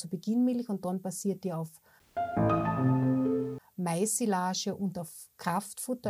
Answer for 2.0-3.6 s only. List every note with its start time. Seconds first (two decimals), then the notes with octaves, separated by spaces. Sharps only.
2.17 F5
2.37 A1
2.50 D#6
2.65 A5
2.77 C3
3.02 C4
3.25 A4